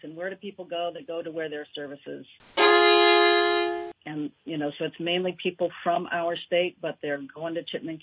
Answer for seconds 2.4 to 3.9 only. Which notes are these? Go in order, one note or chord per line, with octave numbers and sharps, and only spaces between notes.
F4 G#4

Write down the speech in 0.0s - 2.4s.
And where do people go? They go to where there are services.